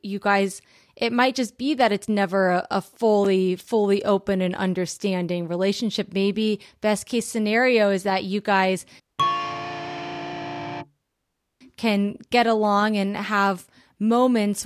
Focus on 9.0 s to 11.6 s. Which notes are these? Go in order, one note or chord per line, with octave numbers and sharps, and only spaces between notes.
D3 F4 C#6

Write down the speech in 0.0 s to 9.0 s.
you guys it might just be that it's never a, a fully fully open and understanding relationship. Maybe best case scenario is that you guys